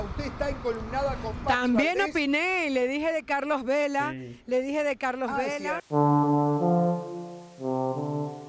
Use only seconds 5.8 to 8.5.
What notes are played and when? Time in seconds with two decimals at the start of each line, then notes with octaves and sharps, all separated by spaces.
5.93 D3
6.26 D3
6.60 F3
7.61 C3
7.95 D3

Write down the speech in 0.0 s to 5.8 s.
Usted está encolumnada con También opiné, le dije de Carlos Vela, le dije de Carlos ah, Vela.